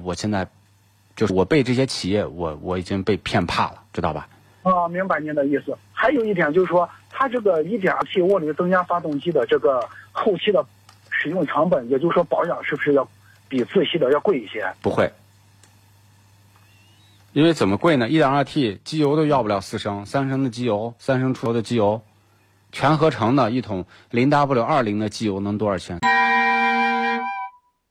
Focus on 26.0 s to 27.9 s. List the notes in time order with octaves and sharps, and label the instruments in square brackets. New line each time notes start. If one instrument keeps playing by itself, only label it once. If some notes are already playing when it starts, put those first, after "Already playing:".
[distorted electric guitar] A#3 [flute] G5 [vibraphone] B5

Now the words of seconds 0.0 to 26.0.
我现在就是我被这些企业我我已经被骗怕了，知道吧？啊，明白您的意思。还有一点就是说，它这个 1.2T 涡轮增压发动机的这个后期的 使用成本，也就是说保养是不是要比自吸的要贵一些？不会，因为怎么贵呢一点二 T 机油都要不了四升，三升的机油，三升出头的机油，全合成的一桶零 W 二零的机油能多少钱？